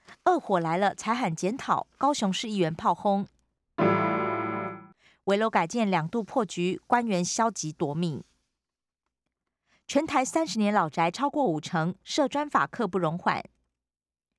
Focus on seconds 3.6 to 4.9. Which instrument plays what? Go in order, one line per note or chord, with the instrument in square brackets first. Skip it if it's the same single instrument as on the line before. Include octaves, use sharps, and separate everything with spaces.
[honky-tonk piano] A2 E3 F#3 G3 E4 F4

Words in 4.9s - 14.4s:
围楼改建两度破局，官员消极夺命。全台三十年老宅超过五成，设专法刻不容缓。